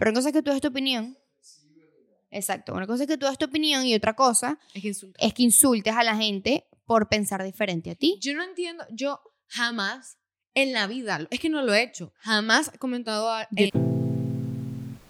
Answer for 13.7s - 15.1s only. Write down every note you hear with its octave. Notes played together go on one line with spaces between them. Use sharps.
A2 C3 E3